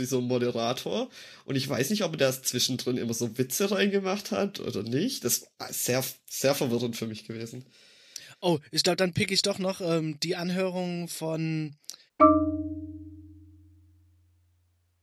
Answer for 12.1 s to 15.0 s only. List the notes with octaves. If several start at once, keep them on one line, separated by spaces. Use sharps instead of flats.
F2 D4 D#4 D#5 D6 E6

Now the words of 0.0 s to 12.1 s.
so ein Moderator. Und ich weiß nicht, ob er da zwischendrin immer so Witze reingemacht hat oder nicht. Das war sehr, sehr verwirrend für mich gewesen. Oh, ich glaube, dann pick ich doch noch ähm, die Anhörung von